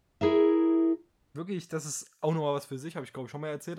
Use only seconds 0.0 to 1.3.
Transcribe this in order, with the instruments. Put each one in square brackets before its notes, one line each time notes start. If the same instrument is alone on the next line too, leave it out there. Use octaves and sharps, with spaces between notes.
[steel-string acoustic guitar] E4 G#4 A#4 E5